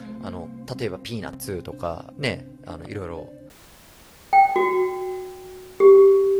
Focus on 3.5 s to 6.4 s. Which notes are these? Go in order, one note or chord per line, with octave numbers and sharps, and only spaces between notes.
G5
F#4
G4